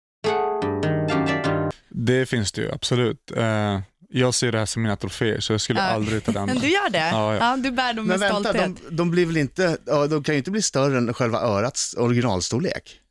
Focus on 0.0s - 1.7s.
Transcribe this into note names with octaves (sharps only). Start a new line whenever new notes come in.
A3 G#4 F#5
G2
D#3
F#2 G4 F5 A5
D5 E5 F5 A5
G2 D#3 F4